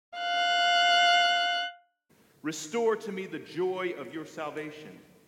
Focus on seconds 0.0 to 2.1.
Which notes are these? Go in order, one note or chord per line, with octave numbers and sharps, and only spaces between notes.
F5 F#6